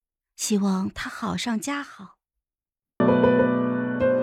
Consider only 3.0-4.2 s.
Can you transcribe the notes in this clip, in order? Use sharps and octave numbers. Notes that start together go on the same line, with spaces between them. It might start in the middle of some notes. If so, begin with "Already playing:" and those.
Already playing: B2 F#3 A3 D5
B4
B4
B4
C5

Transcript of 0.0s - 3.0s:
希望他好上加好。